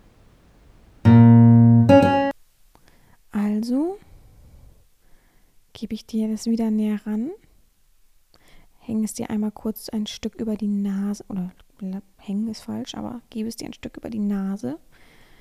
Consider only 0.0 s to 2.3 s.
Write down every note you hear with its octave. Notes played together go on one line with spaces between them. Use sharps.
A#2
C#4
C#4